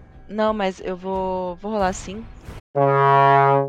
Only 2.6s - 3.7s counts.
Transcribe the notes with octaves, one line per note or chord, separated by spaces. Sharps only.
C#3